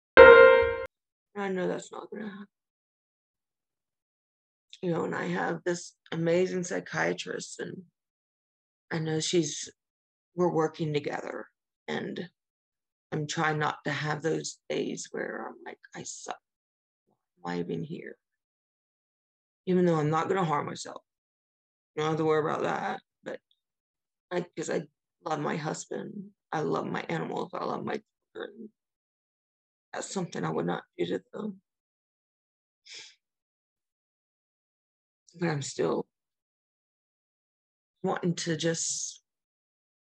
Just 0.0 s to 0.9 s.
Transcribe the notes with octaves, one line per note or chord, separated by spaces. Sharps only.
A#4 C5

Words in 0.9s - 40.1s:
I know that's not gonna happen. You know, and I have this amazing psychiatrist and I know she's we're working together and I'm trying not to have those days where I'm like, I suck. Why I even here? Even though I'm not gonna harm myself. You don't have to worry about that. But I because I love my husband. I love my animals. I love my children. That's something I would not do to them. But I'm still wanting to just